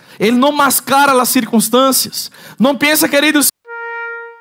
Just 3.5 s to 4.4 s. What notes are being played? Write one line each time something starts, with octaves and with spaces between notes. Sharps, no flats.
A#4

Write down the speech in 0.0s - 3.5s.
Ele não mascara as circunstâncias. Não pensa, queridos,